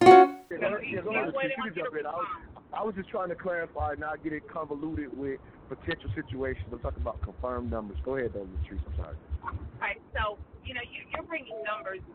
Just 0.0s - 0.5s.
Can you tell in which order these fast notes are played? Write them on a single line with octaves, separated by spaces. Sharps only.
F4 F#4 C#4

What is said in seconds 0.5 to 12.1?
yeah, go ahead. Yeah, go ahead. You can jump in. I was, I was just trying to clarify, not get it convoluted with potential situations. I'm talking about confirmed numbers. Go ahead, though, Latrice. I'm sorry. All right. So, you know, you, you're bringing numbers,